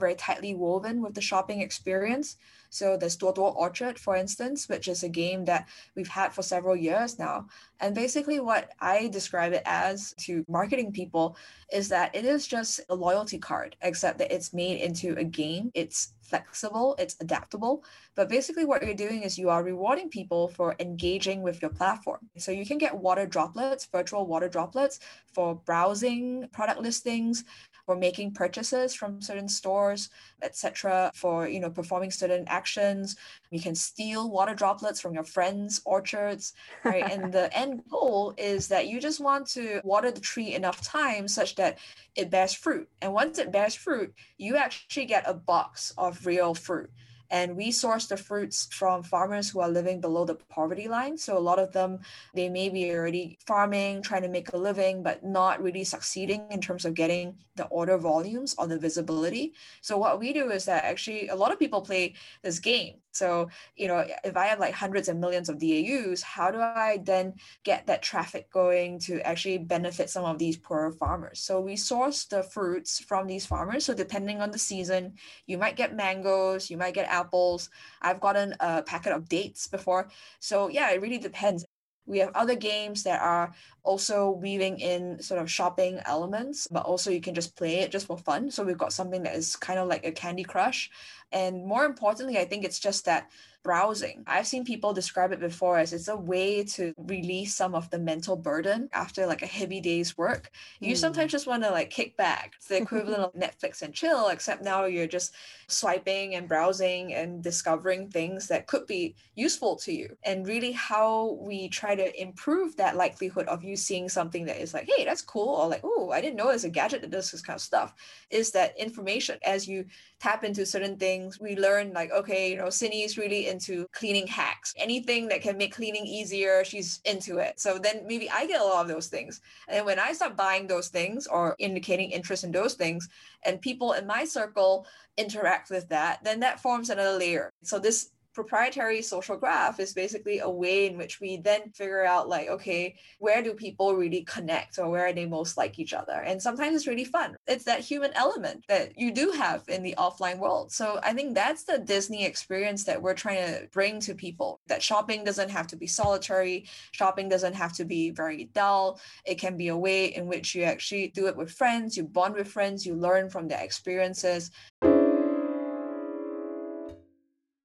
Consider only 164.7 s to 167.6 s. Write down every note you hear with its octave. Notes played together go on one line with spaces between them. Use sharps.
C#4 D4 E4 G#4 C5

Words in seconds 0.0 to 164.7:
very tightly woven with the shopping experience. So there's Duo Orchard, for instance, which is a game that we've had for several years now. And basically what I describe it as to marketing people is that it is just a loyalty card, except that it's made into a game. It's flexible, it's adaptable. But basically, what you're doing is you are rewarding people for engaging with your platform. So you can get water droplets, virtual water droplets for browsing product listings, for making purchases from certain stores, etc. For you know performing certain actions, you can steal water droplets from your friends' orchards, right? and the end goal is that you just want to water the tree enough times such that it bears fruit. And once it bears fruit, you actually get a box of real fruit. And we source the fruits from farmers who are living below the poverty line. So a lot of them, they may be already farming, trying to make a living, but not really succeeding in terms of getting the order volumes or the visibility. So what we do is that actually a lot of people play this game. So, you know, if I have like hundreds and millions of DAUs, how do I then get that traffic going to actually benefit some of these poorer farmers? So we source the fruits from these farmers. So depending on the season, you might get mangoes, you might get apples. I've gotten a packet of dates before. So yeah, it really depends. We have other games that are also weaving in sort of shopping elements, but also you can just play it just for fun. So we've got something that is kind of like a Candy Crush. And more importantly, I think it's just that browsing. I've seen people describe it before as it's a way to release some of the mental burden after like a heavy day's work. You mm. sometimes just want to like kick back. It's the equivalent of Netflix and chill, except now you're just swiping and browsing and discovering things that could be useful to you. And really, how we try to improve that likelihood of you seeing something that is like, hey, that's cool, or like, oh, I didn't know there's a gadget that does this kind of stuff, is that information. As you tap into certain things, we learn like, okay, you know, Cindy is really in into cleaning hacks. Anything that can make cleaning easier, she's into it. So then maybe I get a lot of those things. And when I start buying those things or indicating interest in those things, and people in my circle interact with that, then that forms another layer. So this proprietary social graph is basically a way in which we then figure out like okay where do people really connect or where are they most like each other? And sometimes it's really fun. It's that human element that you do have in the offline world. So i think that's the disney experience that we're trying to bring to people that shopping doesn't have to be solitary shopping doesn't have to be very dull. It can be a way in which you actually do it with friends you bond with friends you learn from their experiences